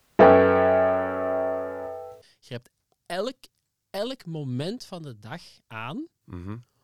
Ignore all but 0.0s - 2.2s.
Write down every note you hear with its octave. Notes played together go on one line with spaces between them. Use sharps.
F#2 C#4 A4 B4 C#5 G5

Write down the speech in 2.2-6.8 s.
grijpt elk, elk moment van de dag aan Mhm.